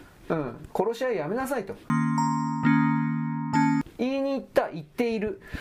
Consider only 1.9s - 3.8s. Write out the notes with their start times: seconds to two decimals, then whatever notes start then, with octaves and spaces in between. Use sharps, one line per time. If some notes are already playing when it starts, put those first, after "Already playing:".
Already playing: D#3 A#3 C#4 C6
2.18 A#5
2.63 D#3 A#3 C#4
3.53 D#3 A#3 C#4 A5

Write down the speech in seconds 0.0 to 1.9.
うん、殺し合いやめなさいと。